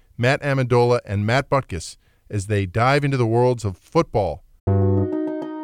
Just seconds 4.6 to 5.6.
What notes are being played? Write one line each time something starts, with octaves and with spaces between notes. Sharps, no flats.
G2 F#4
F#4
D#4
D#4
D#4
D#4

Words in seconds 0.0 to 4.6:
Matt Amendola, and Matt Butkus as they dive into the worlds of football,